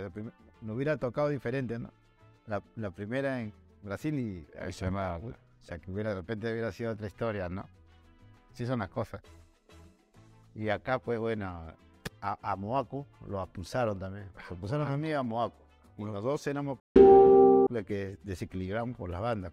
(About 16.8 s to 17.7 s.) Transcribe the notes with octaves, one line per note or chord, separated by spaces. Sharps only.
C4 G4 A#4
G3